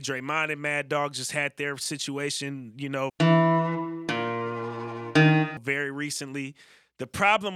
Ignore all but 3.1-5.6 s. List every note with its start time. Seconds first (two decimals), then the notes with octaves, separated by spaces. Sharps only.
3.20 E3
4.09 A#2
5.15 D#3